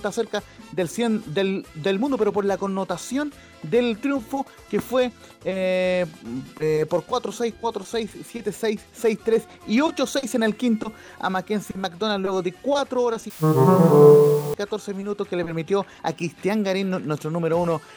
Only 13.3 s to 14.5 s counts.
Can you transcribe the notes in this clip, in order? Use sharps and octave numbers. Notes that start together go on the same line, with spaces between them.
D#3
C3
F#3
E3
D3